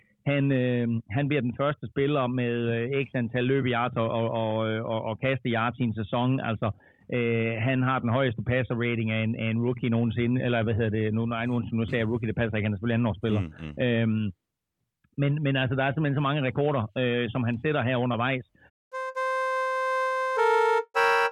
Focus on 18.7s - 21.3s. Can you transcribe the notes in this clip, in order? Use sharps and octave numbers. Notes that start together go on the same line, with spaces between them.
C5
C5
A4 A#4
A#4 C#5 G5 B5 E6